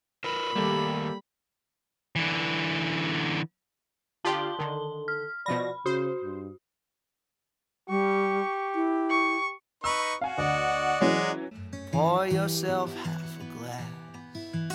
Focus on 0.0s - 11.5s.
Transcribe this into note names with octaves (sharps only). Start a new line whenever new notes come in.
F4 A#4 B4 B5
D#3 G3 A3 A#3 G4 A4
D3 E3
D3 F4 G4 D5 A5 C6 G7
D3 D#3 A4
F6
B2 F3 D5 B5 A#6
C#3 F#4 C5
G2
G3 G4 C#6
E4
C#6
D#4 B4 C#6 E6
F#4 F5 G#5
D2 D5 D#5 F#5
E3 F#3 G#3 C#4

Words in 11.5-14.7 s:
Pour yourself half a glass.